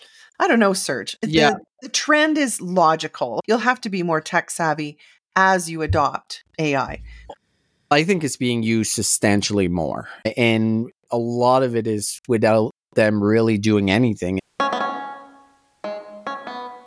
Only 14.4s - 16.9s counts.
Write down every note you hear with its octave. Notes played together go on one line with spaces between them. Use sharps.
C#4
B3
C#4
G#3
C#4
B3